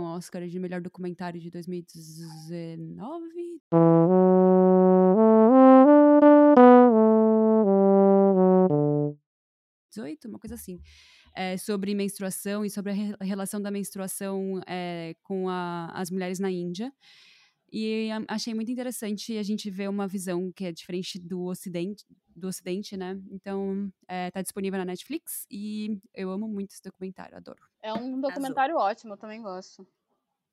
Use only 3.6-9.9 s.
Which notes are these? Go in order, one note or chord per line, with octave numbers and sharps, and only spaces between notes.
E3
F#3
A3
C4
D4
D4
B3
A3
G3
F#3
D3